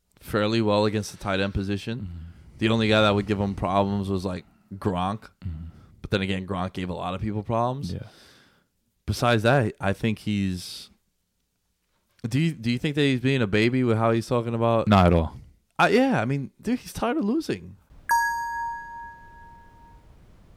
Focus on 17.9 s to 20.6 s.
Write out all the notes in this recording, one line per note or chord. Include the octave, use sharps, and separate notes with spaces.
A#5 G#6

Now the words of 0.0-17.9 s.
fairly well against the tight end position. The only guy that would give him problems was like Gronk, but then again, Gronk gave a lot of people problems. Yeah. Besides that, I think he's. Do you do you think that he's being a baby with how he's talking about? Not at all. Uh, yeah, I mean, dude, he's tired of losing.